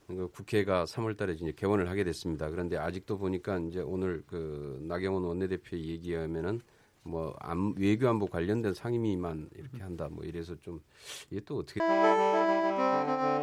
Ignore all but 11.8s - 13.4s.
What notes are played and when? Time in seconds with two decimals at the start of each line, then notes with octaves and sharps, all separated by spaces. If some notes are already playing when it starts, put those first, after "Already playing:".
Already playing: E4
11.88 G3
12.03 A4
12.17 G3
12.33 E4
12.47 G3
12.63 G3
12.78 C4
12.92 D3
13.07 C4
13.21 D3